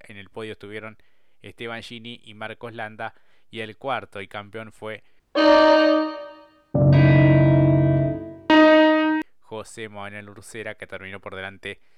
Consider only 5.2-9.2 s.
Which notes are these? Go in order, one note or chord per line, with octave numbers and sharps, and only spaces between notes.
D#4 D5 A#5
F#1 B1 D5
D#4 E4
D#4